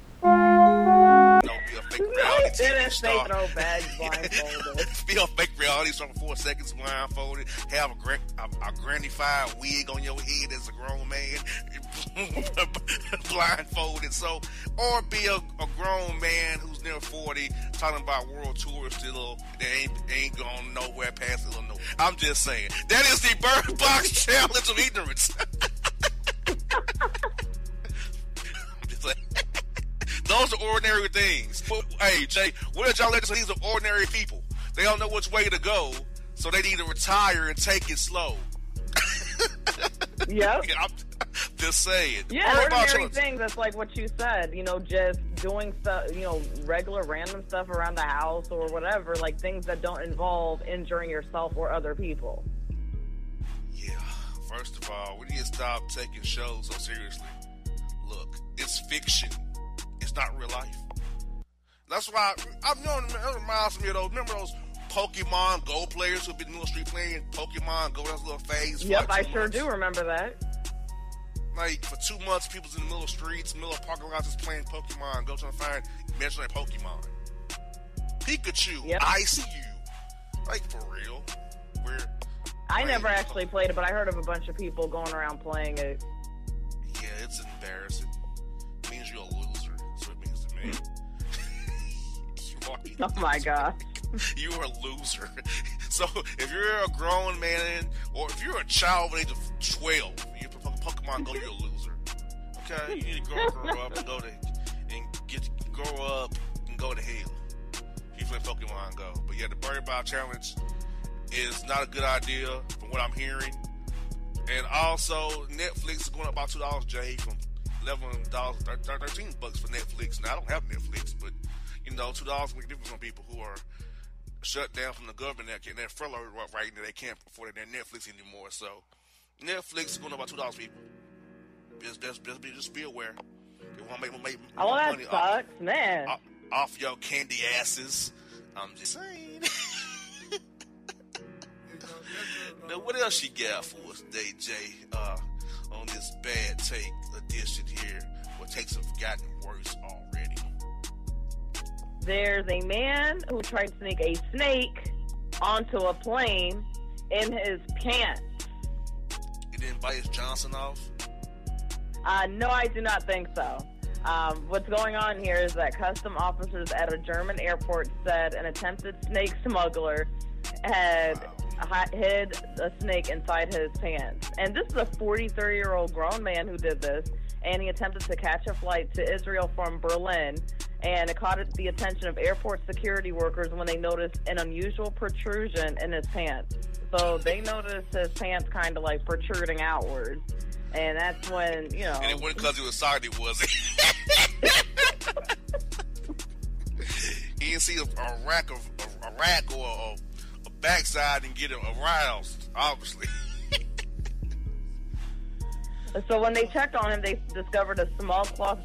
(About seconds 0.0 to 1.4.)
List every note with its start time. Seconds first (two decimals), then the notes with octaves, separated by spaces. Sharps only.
0.24 G#3 F4
0.46 G#3
0.66 G#4
0.87 G#3 F#4
1.09 C#4